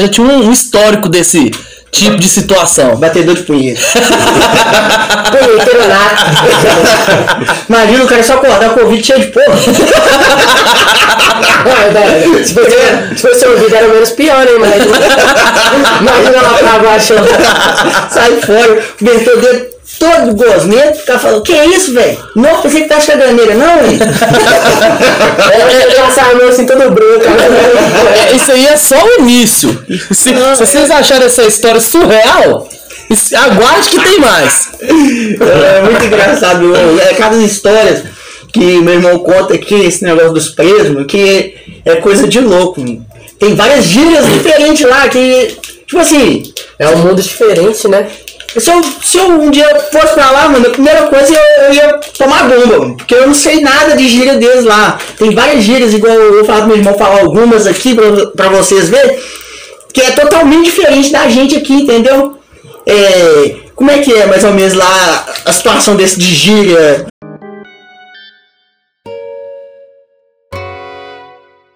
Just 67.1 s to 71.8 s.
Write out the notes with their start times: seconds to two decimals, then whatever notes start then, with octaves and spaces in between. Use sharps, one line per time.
67.22 D#3 G#3 D4
67.42 G#3 G4
67.65 F#5
68.15 G6 A6
69.06 A#4 C#5
70.52 F#2 C#3 F#4 B4 C#5 C6 C#6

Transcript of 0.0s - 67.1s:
já tinha um histórico desse tipo de situação. Batedor de punheta. Punheteiro nato. Imagina o cara só acordar com o ouvido cheio de porra. Velho, Se fosse, se fosse ouvido era menos pior, hein, mas. Imagina lá pra baixo. Sai fora, meteu o dedo todo gosmento, o cara falou, que isso, velho? Não, pensei que tá caganeira, não, hein? Ele passava a mão assim todo branco. É, Isso aí é só o início. Se, se vocês acharam essa história surreal, aguarde que tem mais. É muito engraçado. É cada histórias que meu irmão conta aqui, esse negócio dos presos, que é coisa de louco. Tem várias gírias diferentes lá que, tipo assim, É um mundo diferente, né? Se eu, se eu um dia fosse pra lá, mano, a primeira coisa eu, eu ia tomar bomba, mano, porque eu não sei nada de gíria deles lá. Tem várias gírias, igual eu vou falar pro meu irmão falar algumas aqui pra, pra vocês verem, que é totalmente diferente da gente aqui, entendeu? É, como é que é mais ou menos lá a situação desse de gíria?